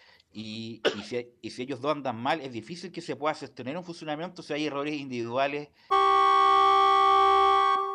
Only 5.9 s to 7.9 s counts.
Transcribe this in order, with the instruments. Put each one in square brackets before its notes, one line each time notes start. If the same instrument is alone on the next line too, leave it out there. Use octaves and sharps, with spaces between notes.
[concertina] G4 C#6